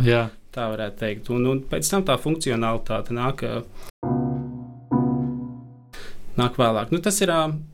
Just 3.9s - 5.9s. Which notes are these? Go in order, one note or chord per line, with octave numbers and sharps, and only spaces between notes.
C#2 B2 B3
C#2 B2 B3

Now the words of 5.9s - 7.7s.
nāk vēlāk. Nu, tas ir,